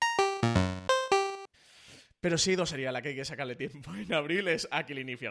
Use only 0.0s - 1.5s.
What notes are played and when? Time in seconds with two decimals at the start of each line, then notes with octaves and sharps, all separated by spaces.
0.02 A#5
0.19 G4
0.43 A#2
0.55 F#2
0.89 C5
1.12 G4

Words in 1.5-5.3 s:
Pero sí, dos sería la que hay que sacarle tiempo en abril, es a inicia